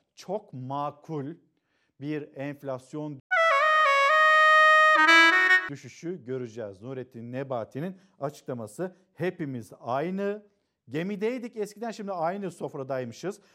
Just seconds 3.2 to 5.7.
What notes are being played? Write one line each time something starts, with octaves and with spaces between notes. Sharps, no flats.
F#5
E5
C#5
D#5
C#5
D#5
D#4
E4
F#4
F#4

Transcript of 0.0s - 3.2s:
çok makul bir enflasyon